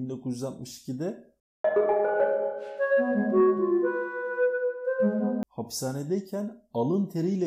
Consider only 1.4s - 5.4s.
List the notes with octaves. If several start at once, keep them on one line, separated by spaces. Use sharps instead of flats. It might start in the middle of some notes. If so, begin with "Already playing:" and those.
D#5
G#4
G#5
C5
C#5
C#5
B3
G#3
F#4
F4
B4
C5
G#3
B3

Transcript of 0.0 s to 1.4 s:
1962'de